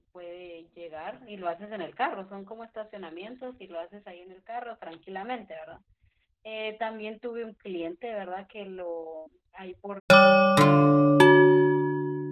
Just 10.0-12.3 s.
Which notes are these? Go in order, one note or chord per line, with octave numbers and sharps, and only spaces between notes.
G3 C#5 D6
D3 F4
F#4 A5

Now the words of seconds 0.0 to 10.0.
puede llegar y lo haces en el carro, son como estacionamientos y lo haces ahí en el carro tranquilamente, ¿verdad? Eh, también tuve un cliente, ¿verdad? Que lo, ahí por